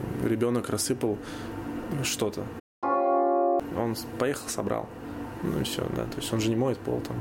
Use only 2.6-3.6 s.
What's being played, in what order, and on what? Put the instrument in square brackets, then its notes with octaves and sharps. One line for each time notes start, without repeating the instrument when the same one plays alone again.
[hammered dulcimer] C#4 F4 G4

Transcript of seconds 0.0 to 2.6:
ребенок рассыпал что-то.